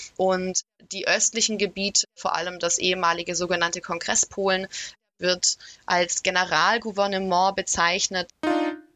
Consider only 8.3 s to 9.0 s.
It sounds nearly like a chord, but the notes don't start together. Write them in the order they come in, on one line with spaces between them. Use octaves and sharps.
D#4 F4 D4